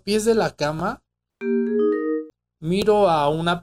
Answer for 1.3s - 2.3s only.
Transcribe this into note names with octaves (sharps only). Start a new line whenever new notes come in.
A#3 G4
G#4
D#4
A#4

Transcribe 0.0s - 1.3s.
pies de la cama,